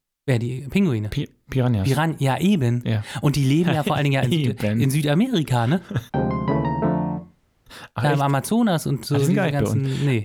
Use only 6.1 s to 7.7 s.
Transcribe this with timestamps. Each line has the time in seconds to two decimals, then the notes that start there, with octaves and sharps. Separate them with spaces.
6.14 D2 C3 F3 G#3 G5
6.31 C6
6.48 D#2 C#3 E3 A3 B5
6.65 A#5
6.82 F2 D3 F3 A3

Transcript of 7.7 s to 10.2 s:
Ach, Da im? Amazonas und so. Ach, die sind ganzen, nee.